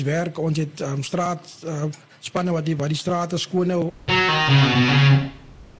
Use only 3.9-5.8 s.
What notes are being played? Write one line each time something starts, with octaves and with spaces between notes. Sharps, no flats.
F#3
D#3
C#3
B2
B2
C#3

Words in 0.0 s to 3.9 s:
werk. Ons het ehm um, straat uh, spanne wat die wat die strate skoon hou.